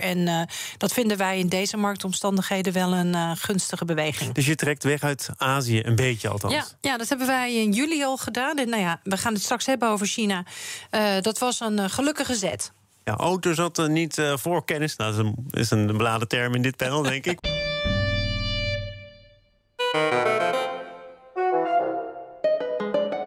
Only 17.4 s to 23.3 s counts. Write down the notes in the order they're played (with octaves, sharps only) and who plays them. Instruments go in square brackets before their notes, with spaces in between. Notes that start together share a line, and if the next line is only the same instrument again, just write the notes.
[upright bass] D#3 [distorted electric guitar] D5
[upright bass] D#1 G2
[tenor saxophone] B4
D#3
B2
A3
F3
C4
[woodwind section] F#4
E3
F5
C2
[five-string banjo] D#5
B4
G#3
D5
F#5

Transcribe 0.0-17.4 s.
En dat vinden wij in deze marktomstandigheden wel een gunstige beweging. Dus je trekt weg uit Azië, een beetje althans. Ja, dat hebben wij in juli al gedaan. En nou ja, we gaan het straks hebben over China. Uh, dat was een uh, gelukkige zet. Ja, auto zat er niet uh, voor kennis. Nou, dat is een, is een beladen term in dit panel, denk ik.